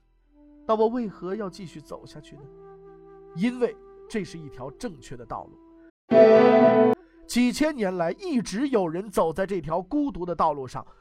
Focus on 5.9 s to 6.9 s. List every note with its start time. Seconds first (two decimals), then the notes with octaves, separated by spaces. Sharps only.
6.11 A3 G4 B4 E5
6.36 B3
6.61 A3